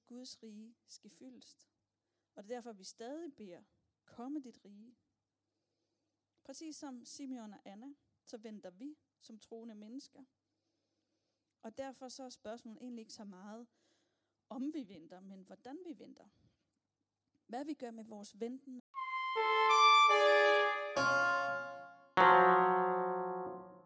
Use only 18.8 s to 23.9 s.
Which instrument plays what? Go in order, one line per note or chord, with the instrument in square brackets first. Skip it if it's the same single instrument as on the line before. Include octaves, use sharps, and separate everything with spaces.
[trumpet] C6
[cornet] A4
[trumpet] D6
[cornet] G#4 [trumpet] D5
[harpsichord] C#4 [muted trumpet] F4
[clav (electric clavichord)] F3 F#3